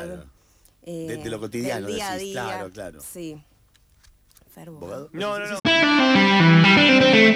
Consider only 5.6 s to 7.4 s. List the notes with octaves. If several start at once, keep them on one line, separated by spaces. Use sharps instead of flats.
E4
D4
C4
G3
E3
G3
D4
C4
C4
A3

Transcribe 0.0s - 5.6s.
Claro. eh, De- de lo cotidiano, día a decís, día. claro, claro. Sí. No, no, no.